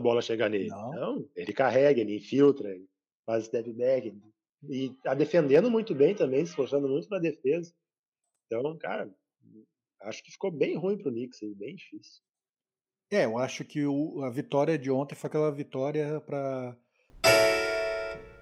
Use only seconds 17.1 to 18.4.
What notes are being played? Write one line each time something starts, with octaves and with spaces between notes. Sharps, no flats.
E4 F#4 A4 A#4 C#5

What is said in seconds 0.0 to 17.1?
bola chegar nele. Não, não ele carrega, ele infiltra, ele faz step back. E tá defendendo muito bem também, se esforçando muito na defesa. Então, cara, acho que ficou bem ruim pro Knicks, bem difícil. É, eu acho que o, a vitória de ontem foi aquela vitória para